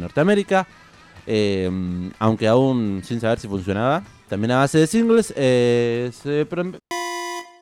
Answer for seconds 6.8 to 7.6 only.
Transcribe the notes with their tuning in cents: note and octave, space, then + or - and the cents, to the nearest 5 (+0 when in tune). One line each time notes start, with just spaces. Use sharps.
F4 +0 B5 +0